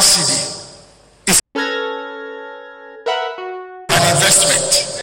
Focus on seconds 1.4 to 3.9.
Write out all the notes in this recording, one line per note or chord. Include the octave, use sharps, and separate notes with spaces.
C#4 A4 B4 F6 G#6 A#6
A#4 B4 E5 F#5 B5
F#4